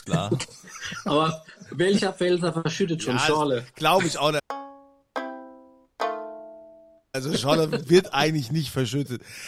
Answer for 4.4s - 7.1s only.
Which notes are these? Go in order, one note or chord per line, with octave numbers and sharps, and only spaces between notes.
C#4
C4 E4 G4
D#3 A3 F4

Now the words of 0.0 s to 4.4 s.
klar. Aber welcher Felser verschüttet schon ja, Schorle? Glaube ich auch nicht.